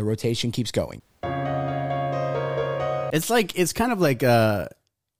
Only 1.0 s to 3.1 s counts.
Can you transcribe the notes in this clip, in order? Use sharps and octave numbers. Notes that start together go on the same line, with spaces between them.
F2 C#3 F3 C#5 F5
D#5 F#5
C#5 F5
C#5 F5
C5 D#5
A#4 C#5
A#4 C#5
D#5 F#5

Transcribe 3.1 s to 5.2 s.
It's like it's kind of like uh,